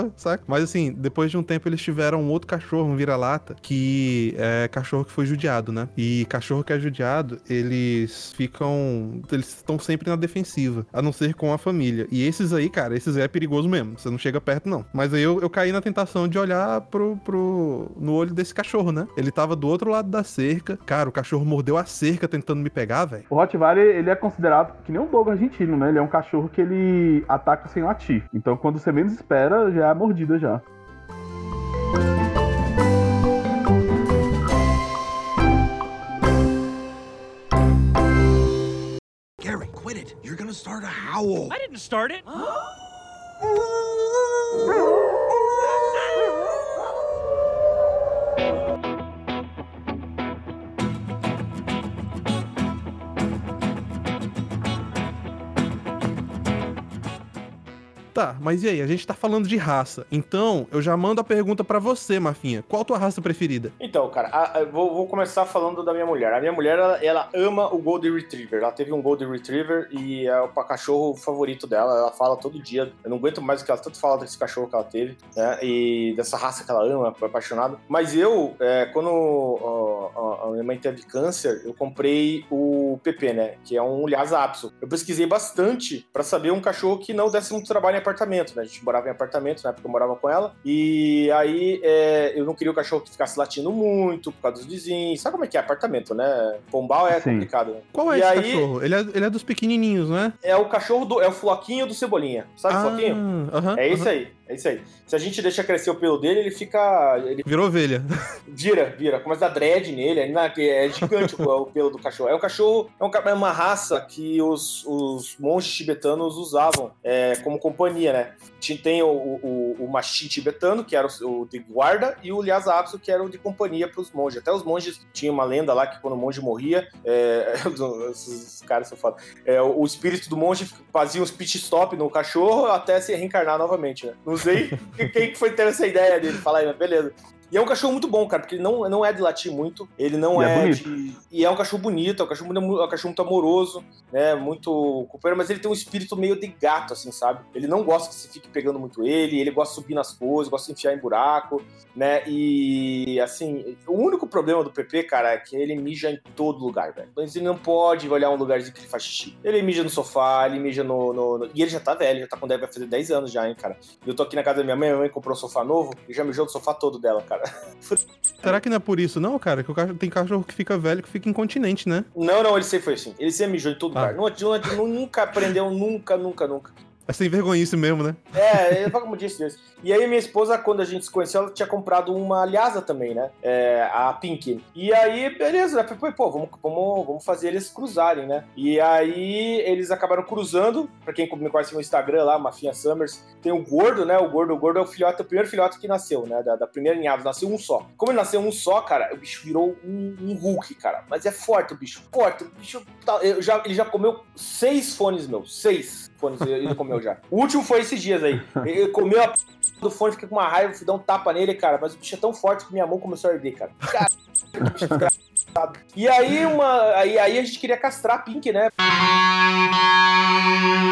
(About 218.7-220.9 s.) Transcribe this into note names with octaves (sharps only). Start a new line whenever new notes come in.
F#3
F3
F#3
F#3